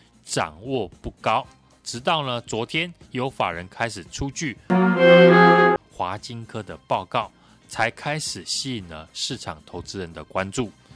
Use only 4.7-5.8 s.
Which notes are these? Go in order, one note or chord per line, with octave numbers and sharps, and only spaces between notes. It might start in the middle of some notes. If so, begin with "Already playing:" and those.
Already playing: F#3 A#3 F4
F3 C4 F#4 C5
G#4